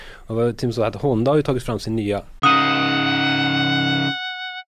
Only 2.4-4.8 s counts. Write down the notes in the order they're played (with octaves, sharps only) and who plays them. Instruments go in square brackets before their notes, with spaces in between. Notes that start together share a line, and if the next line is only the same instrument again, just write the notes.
[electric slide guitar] C#3 D#4 [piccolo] F#5 [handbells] D#6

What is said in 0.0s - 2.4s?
Och det var till med så att Honda har ju tagit fram sin nya